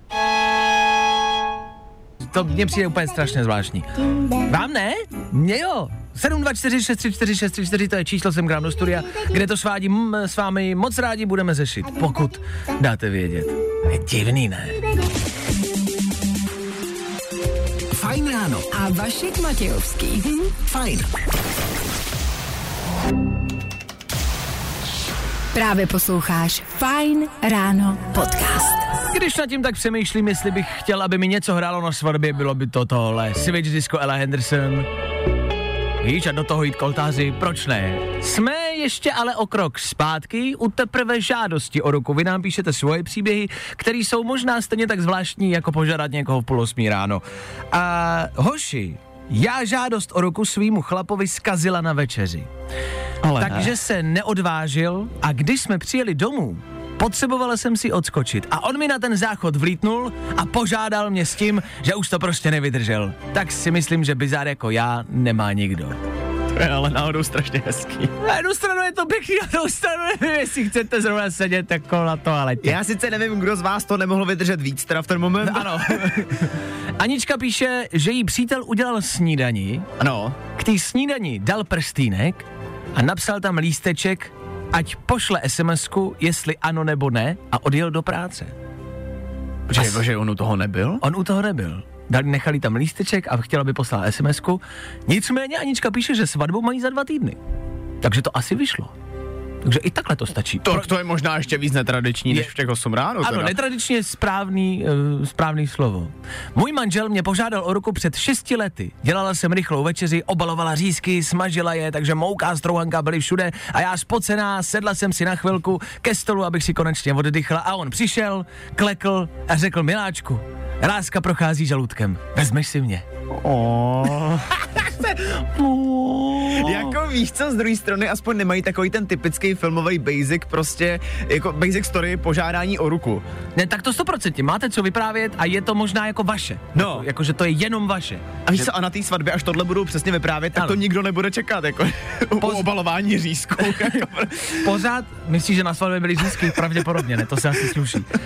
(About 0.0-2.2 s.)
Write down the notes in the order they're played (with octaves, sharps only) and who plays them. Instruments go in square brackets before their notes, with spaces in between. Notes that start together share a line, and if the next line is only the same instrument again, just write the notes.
[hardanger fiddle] A3 G#5